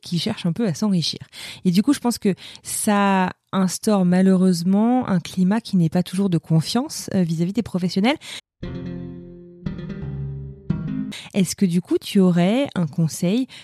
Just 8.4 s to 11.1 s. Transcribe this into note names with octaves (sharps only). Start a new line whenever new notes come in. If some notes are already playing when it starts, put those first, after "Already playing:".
F1 F2 C3 F3
F3
F3
D#3 G3
F3
D#3 G3
C#2 C#3
D#3 G3
G#3 C4